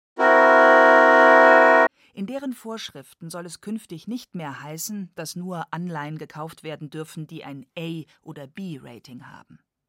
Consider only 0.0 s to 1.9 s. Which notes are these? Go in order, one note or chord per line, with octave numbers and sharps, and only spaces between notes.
C4 E4 F#4 A#4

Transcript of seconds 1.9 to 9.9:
In deren Vorschriften soll es künftig nicht mehr heißen, dass nur Anleihen gekauft werden dürfen, die ein A- oder B-Rating haben.